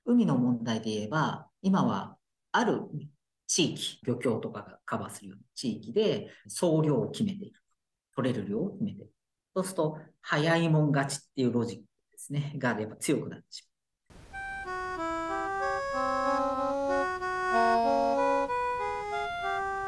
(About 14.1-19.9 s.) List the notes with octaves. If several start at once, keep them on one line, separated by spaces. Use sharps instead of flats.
G5
F#4
E4
G4
C#5
C4
C#4
C#4
F#4
F#4
A#3
C#4
B4
B4
G#4
F5
G4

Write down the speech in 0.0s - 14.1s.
海の問題で言えば、今はある地域、漁協とかがカバーするような地域で総量を決めている。取れる量を決めている。そうすると、早いもん勝ちっていうロジックですね。がやっぱ強くなってしまう。